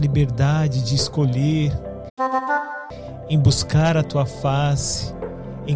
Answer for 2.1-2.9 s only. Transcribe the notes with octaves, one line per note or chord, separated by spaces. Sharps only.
C4
C4
D4